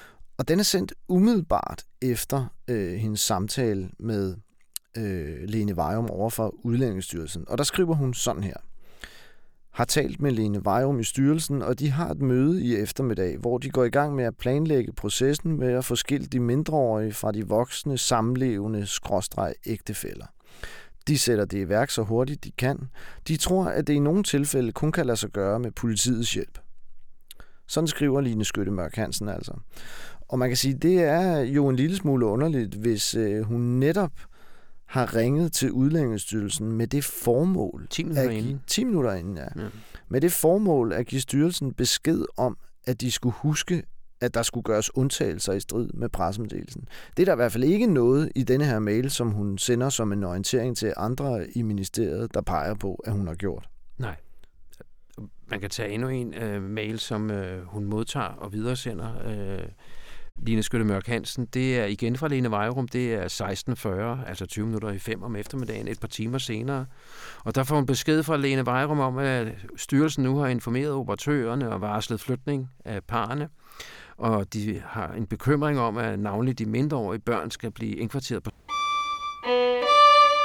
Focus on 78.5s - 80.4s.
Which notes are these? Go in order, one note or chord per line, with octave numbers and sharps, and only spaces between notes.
D6
B3
D5 D6